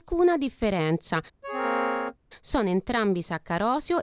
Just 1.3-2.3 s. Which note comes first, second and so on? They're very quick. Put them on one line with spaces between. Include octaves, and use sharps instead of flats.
C#5 G#4 C4 A#4 A#3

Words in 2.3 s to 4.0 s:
Sono entrambi saccarosio,